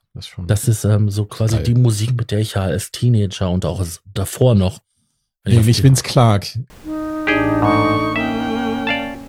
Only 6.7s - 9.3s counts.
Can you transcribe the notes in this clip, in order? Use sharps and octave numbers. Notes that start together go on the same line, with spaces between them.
D#4
A1 D4 G4 G#4 G5
G#2 A3 C#6
A#3 C#4 E5 G5
D5 F5 A5